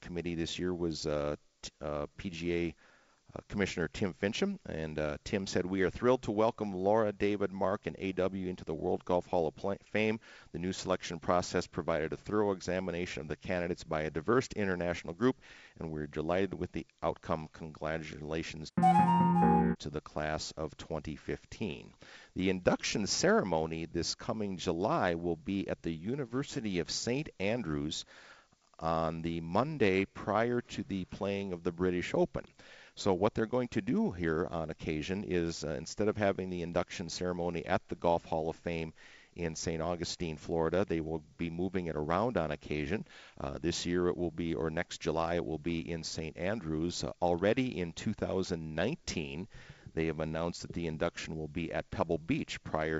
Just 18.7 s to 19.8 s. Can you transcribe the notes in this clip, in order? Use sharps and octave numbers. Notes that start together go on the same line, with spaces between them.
F3
F#5
G#5
F3
A#5
F3
G#5
D#2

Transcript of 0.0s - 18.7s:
committee this year was uh, t- PGA Commissioner Tim Finchem, and Tim said, "We are thrilled to welcome Laura, David, Mark, and AW into the World Golf Hall of Fame. The new selection process provided a thorough examination of the candidates by a diverse international group, and we're delighted with the outcome. Congratulations